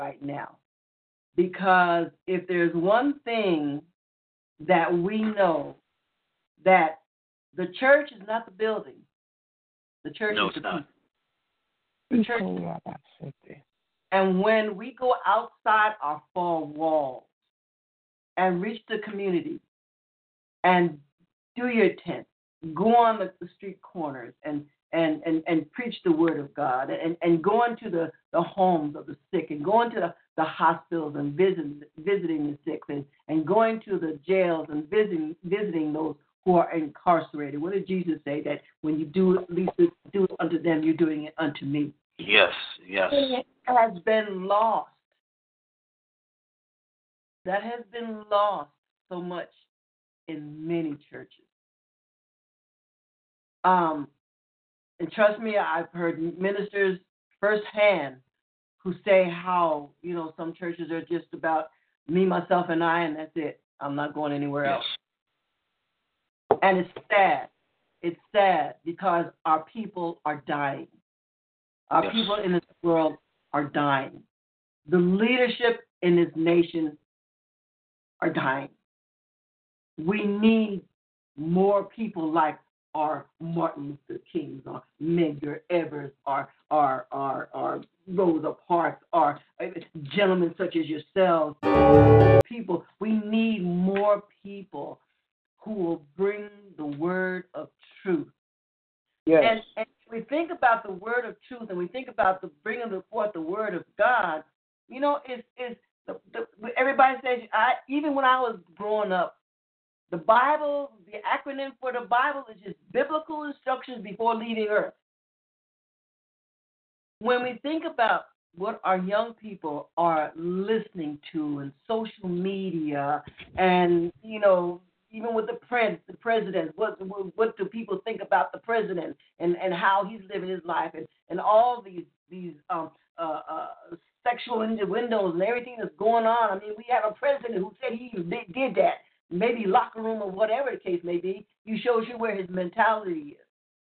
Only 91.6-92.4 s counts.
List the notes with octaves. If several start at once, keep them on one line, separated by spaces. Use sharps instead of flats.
D4 D#4 G4 B4 C#5
D2
D2 A2
B4
F#4 G4 C#5 D5